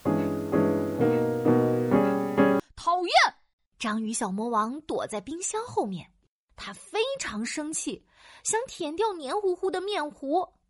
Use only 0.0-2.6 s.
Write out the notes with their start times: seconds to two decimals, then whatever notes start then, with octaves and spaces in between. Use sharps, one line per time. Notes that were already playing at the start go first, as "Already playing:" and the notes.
0.05 G2 E3 G#3 C#4 G#4
0.52 G2 E3 G#3 C#4 G#4
0.99 B2 A#3 D#4
1.45 B2 A#3 D#4
1.91 G3 C#4 G#4
2.38 G3 C#4 G#4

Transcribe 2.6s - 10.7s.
讨厌！章鱼小魔王躲在冰箱后面，他非常生气，想舔掉黏糊糊的面糊，